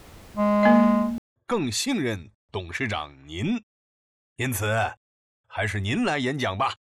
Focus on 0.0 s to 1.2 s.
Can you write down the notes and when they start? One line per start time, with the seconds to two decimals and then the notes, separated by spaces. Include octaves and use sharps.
0.36 G#3
0.63 A#3 D#5